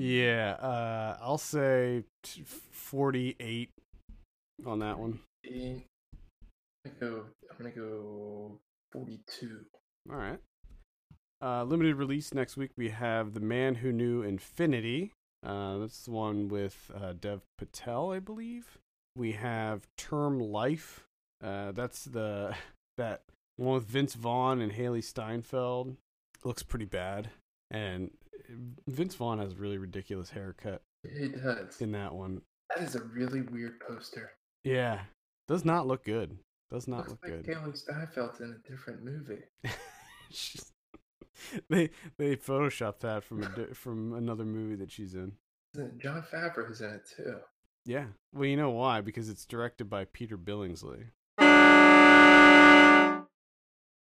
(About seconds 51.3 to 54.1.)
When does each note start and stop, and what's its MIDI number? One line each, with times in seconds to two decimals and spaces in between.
51.39 53.17 54
51.39 53.17 56
51.39 53.17 62